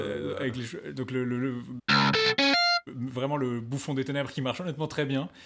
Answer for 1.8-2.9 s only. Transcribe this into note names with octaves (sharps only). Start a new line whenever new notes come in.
C#2
B1 A4
C#4
F5